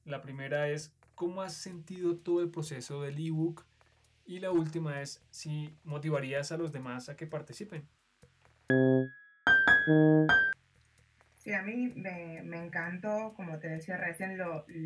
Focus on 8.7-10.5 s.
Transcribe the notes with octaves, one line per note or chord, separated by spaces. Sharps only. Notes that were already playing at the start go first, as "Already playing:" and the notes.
Already playing: C3 G#6
G6
G#6
D#3
G6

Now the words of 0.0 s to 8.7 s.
La primera es, ¿cómo has sentido todo el proceso del ebook? Y la última es, si motivarías a los demás a que participen.